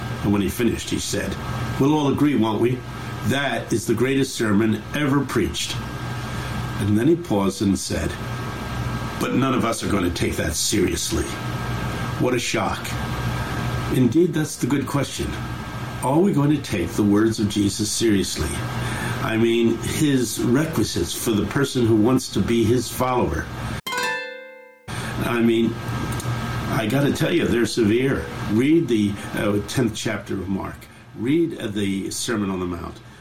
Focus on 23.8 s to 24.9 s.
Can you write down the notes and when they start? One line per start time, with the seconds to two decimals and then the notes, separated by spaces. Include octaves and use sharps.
23.87 C6
23.92 B4
23.98 C5
24.03 A5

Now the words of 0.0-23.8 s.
And when he finished, he said, We'll all agree, won't we? That is the greatest sermon ever preached. And then he paused and said, But none of us are going to take that seriously. What a shock. Indeed, that's the good question. Are we going to take the words of Jesus seriously? I mean, his requisites for the person who wants to be his follower.